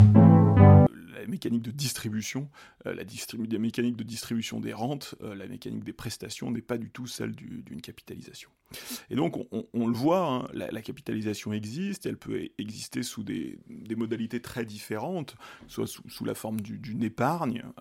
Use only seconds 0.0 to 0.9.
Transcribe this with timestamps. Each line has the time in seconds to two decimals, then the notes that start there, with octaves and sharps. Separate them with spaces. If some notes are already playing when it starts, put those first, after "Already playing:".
Already playing: G#2
0.14 C#3 E3 A3 C4 E4
0.56 G2 D3 G3 B3